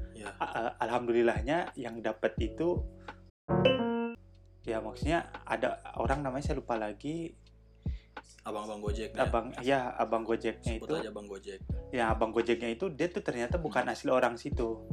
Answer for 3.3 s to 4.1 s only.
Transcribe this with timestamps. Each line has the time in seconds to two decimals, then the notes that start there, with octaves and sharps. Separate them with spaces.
3.48 D2 A#2 F#3
3.65 C4 C5 E7 F#7
3.79 A#3